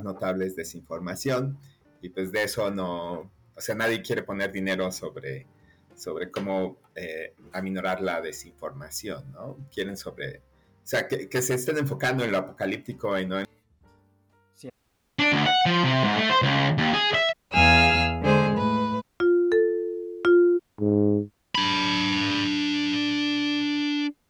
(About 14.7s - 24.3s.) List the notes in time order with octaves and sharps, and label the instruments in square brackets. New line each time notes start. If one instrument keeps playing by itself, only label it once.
[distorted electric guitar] D4
D2
F#5
F3
C3
G#2
A3
C5
C#2
D#2
G#4
E5
[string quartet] E2 G#4 F5 G#5 E6 F6
D3 G#3 G#4 C5
A2 B4
[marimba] F4
A4
F4
[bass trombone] G#2
[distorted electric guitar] D4 B5